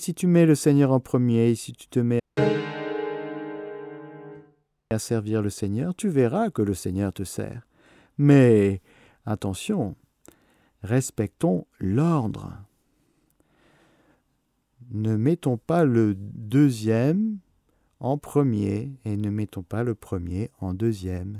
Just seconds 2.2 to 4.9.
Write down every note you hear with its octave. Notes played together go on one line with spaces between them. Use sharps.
D3 D#3 G#3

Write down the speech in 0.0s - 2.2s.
si tu mets le Seigneur en premier, et si tu te mets